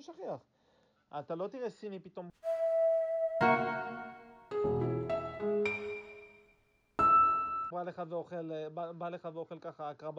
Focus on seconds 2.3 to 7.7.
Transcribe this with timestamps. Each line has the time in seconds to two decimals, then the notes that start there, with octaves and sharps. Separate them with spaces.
2.44 E5
3.41 A#3 F#4
4.51 G#4
4.64 E1
4.81 E4
5.09 E5
5.40 G#3
5.66 D7
6.99 E6